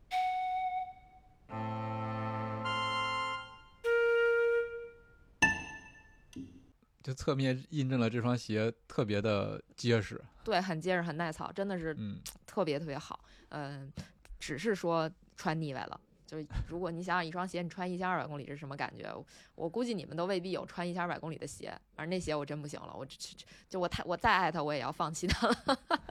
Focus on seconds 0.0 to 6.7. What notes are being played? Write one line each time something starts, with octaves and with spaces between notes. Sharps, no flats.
F#5
A2 C4 A4
C6 F6
A#4
A5